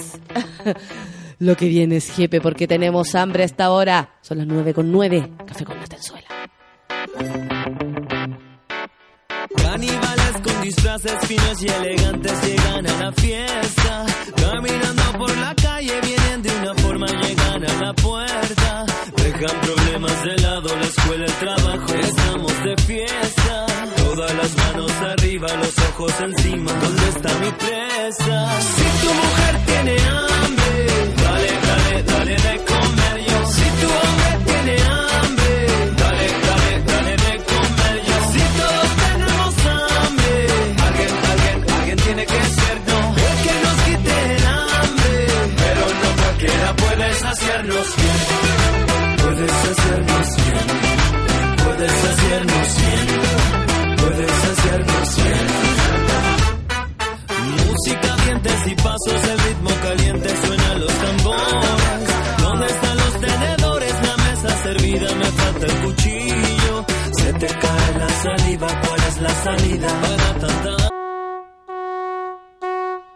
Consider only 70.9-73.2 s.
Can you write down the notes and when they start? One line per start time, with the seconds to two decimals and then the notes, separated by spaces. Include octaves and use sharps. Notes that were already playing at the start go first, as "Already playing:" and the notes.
Already playing: F#4
71.69 F#4
72.63 F#4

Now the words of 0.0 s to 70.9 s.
Lo que viene es jepe porque tenemos hambre a esta hora. Son las nueve con nueve. Café con Natenzuela. Caníbales con disfraces finos y elegantes llegan a la fiesta. Caminando por la calle vienen de una forma, llegan a la puerta. Dejan problemas de lado, la escuela, el trabajo, estamos de fiesta. Todas las manos arriba, los ojos encima, ¿dónde está mi presa? Si tu mujer tiene hambre, dale, dale, de comer yo. Si tu hombre tiene hambre, dale, dale, dale de comer yo. Si todos tenemos hambre, alguien, alguien, alguien tiene que ser no. El que nos quite el hambre, pero no cualquiera puede saciarnos bien. Puedes hacernos bien, puedes hacernos bien, puedes hacernos bien. Música, dientes y pasos, te cae la saliva, ¿cuál es la salida para tanta